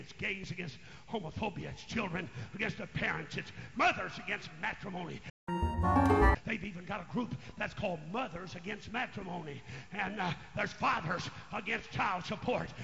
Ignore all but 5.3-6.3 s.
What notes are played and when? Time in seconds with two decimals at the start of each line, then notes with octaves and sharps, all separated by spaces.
5.48 F3 A#5
5.62 D#2
5.83 F#2 D4 F4 F#4
5.96 C#4 C#5 G5 A5
6.09 E4 G#4 A5
6.21 A#1 G3 G4 D5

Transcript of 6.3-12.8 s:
They've even got a group that's called Mothers Against Matrimony. And uh, there's fathers against child support.